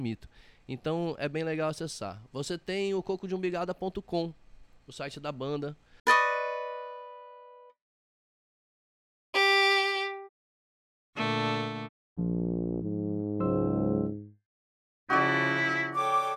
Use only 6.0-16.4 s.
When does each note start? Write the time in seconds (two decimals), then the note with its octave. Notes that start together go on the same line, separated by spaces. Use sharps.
6.07 B4 D5 D#5 C#6
9.33 G4
11.16 A#2 D3 A3
12.18 A#1 F3
12.83 G#2
13.40 C#2 F#3 C5 E6
15.10 C#3 F3 E4 F#4 D5
15.95 A4 C#5 G5 D6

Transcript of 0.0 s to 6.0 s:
mito. Então é bem legal acessar. Você tem o cocodeumbigada.com, o site da banda.